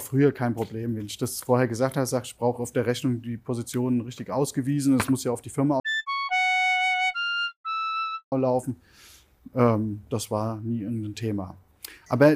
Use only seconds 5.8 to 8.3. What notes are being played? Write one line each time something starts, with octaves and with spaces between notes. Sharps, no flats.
A6
C#6
F#5
F6
E6